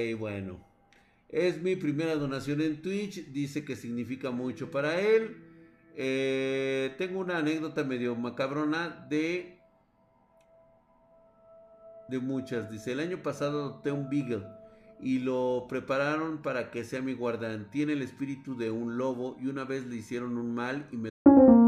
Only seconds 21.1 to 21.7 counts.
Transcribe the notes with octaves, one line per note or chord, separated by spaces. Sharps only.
C#4
C4
A#3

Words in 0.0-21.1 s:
bueno. Es mi primera donación en Twitch. Dice que significa mucho para él. Eh, tengo una anécdota medio macabrona de. De muchas. Dice: El año pasado adopté un Beagle y lo prepararon para que sea mi guardián. Tiene el espíritu de un lobo y una vez le hicieron un mal y me